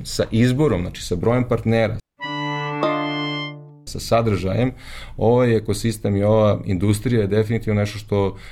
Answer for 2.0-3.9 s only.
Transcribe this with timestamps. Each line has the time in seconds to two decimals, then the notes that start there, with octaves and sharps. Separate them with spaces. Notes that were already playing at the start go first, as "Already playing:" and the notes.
2.22 D3 D4 B5
2.83 F4 D#5 F5 C6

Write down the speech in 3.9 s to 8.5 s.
sa sadržajem, ovaj ekosistem i ova industrija je definitivno nešto što,